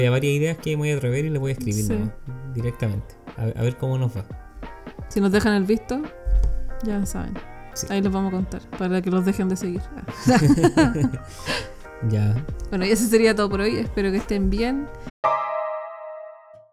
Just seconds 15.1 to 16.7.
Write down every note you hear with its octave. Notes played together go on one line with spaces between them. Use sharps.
D#5 E5 G#5 A#5 C6 D6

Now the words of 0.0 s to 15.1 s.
ya varias ideas que me voy a atrever y les voy a escribir Sí. nomás, directamente. A, a ver cómo nos va. Si nos dejan el visto, ya saben. Sí. Ahí los vamos a contar para que los dejen de seguir. Ya. bueno, y eso sería todo por hoy. Espero que estén bien